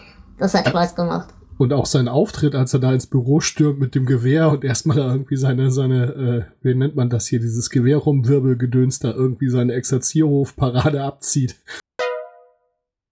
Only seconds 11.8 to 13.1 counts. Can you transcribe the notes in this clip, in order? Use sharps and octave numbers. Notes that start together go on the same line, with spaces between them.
B4 D#5 F5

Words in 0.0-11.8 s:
Das hat Spaß gemacht. Und auch sein Auftritt, als er da ins Büro stürmt mit dem Gewehr und erstmal da irgendwie seine, seine, äh, wie nennt man das hier, dieses Gewehr rumwirbelgedöns da irgendwie seine Exerzierhof-Parade abzieht,